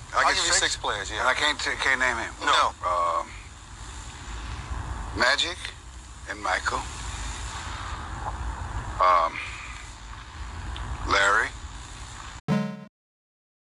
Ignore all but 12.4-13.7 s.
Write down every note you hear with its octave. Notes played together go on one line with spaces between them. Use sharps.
D3 F#3 G#3